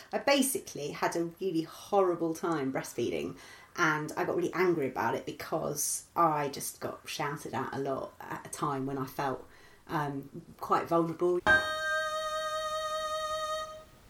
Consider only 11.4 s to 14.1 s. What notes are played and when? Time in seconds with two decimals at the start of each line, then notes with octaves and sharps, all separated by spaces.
11.47 D#5 G6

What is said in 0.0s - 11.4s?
I basically had a really horrible time breastfeeding, and I got really angry about it because I just got shouted at a lot at a time when I felt um, quite vulnerable.